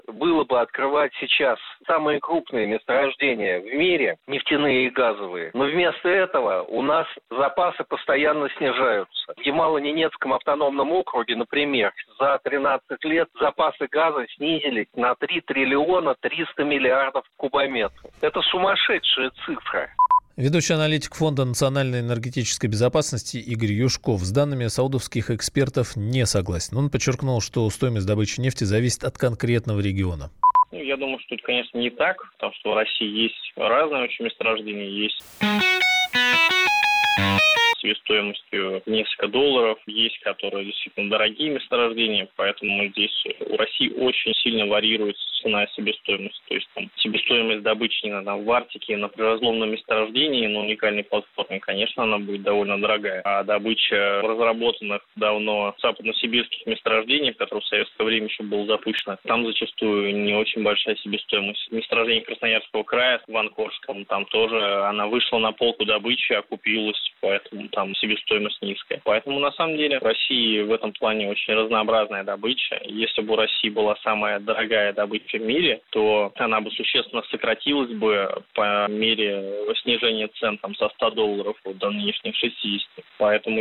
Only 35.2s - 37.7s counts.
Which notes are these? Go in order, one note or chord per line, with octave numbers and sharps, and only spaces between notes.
G#3
F#4
F#5
B3
E4
F#4
G#5
G#5
G#5
G2
D#5
A#4